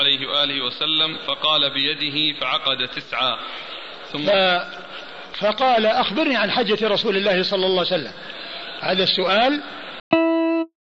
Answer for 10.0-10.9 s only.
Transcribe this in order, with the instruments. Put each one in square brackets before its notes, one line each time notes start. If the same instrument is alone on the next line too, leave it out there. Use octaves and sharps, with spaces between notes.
[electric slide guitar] E4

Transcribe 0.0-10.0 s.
عليه وآله وسلم فقال بيده فعقد تسعة ثم فقال أخبرني عن حجة رسول الله صلى الله عليه وسلم. هذا السؤال